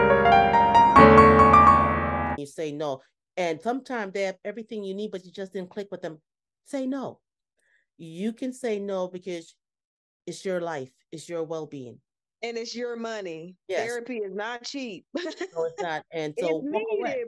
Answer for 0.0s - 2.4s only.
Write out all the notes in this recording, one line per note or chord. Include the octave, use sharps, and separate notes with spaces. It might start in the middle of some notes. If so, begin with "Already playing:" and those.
Already playing: C#2 C#3 G3 C#4 A#4
C#5
F5
G5
A#5
A#5
E2 D3 A3 C#4 C#6
C#6
C#6
D6
C#6